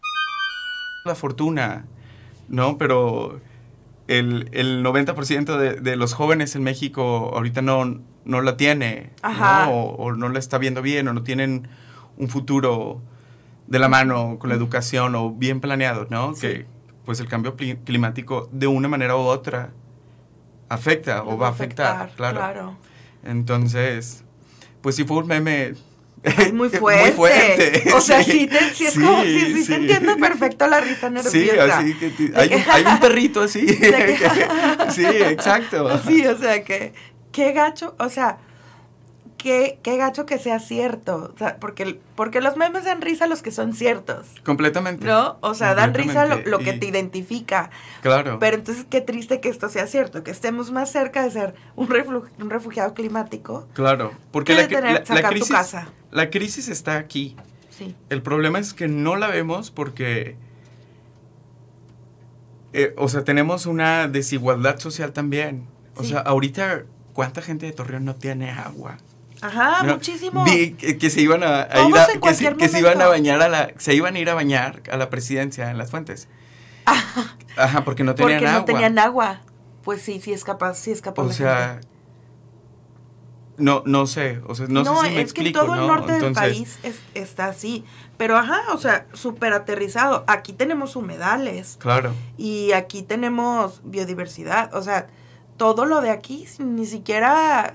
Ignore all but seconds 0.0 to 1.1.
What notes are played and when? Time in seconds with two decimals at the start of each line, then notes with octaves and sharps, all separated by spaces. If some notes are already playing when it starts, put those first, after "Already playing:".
0.04 D#6
0.15 G6
0.27 D6
0.38 G6
0.49 F#6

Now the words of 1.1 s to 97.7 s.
la fortuna, ¿no? Pero el, el 90% de, de, los jóvenes en México ahorita no, no la tiene, ¿no? O, no la está viendo bien, o no tienen un futuro de la mano con la educación o bien planeado, ¿no? Que pues el cambio climático de una manera u otra afecta o va a afectar, claro. claro. Entonces, pues sí fue un meme muy fuerte. muy fuerte. O sea, sí, te, sí es como, sí, sí, te entiendo perfecto la risa nerviosa. Sí, así que hay, un, hay, un, perrito así. sí, exacto. Sí, o sea, que qué gacho, o sea, qué, qué gacho que sea cierto. O sea, porque, porque los memes dan risa a los que son ciertos. Completamente. ¿No? O sea, dan risa lo, lo que te identifica. Claro. Pero entonces qué triste que esto sea cierto, que estemos más cerca de ser un, un refugiado climático. Claro, porque la, tener, la, crisis, tu casa. la crisis está aquí. Sí. El problema es que no la vemos porque... Eh, o sea, tenemos una desigualdad social también. O sea, ahorita, ¿cuánta gente de Torreón no tiene agua? Ajá, muchísimo. que, se iban a, ir a, que, se, iban a bañar a la, se iban a ir a bañar a la presidencia en las fuentes. Ajá, porque no tenían agua. Porque no tenían agua. Pues sí, sí es capaz, sí es capaz. O sea, no, no sé, o sea, no, sé si me es que todo el norte del país está así, pero ajá, o sea, súper aterrizado. Aquí tenemos humedales. Claro. Y aquí tenemos biodiversidad, o sea, todo lo de aquí, ni siquiera,